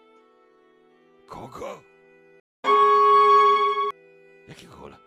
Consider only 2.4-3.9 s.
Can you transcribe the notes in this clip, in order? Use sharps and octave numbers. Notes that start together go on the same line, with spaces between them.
G#4 C#6